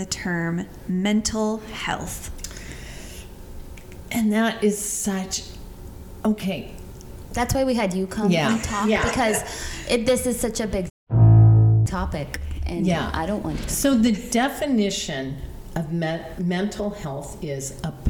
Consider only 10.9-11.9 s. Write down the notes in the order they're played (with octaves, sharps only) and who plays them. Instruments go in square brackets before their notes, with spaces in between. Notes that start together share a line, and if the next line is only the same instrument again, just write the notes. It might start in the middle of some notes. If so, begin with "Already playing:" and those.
[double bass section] A1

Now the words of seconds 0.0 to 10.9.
the term mental health? And that is such okay. That's why we had you come Yeah. and talk Yeah. because it, this is such a big